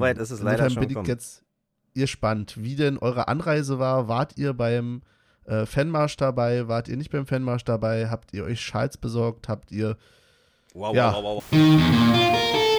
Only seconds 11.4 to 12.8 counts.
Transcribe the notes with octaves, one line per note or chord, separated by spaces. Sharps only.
D#3
E2
A#2
F4
A#4
A4